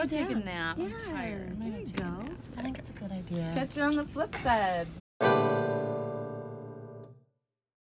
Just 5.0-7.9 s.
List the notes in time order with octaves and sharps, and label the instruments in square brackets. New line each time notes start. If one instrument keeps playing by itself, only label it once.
[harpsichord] A#1 A2 D3 G3 B4 G5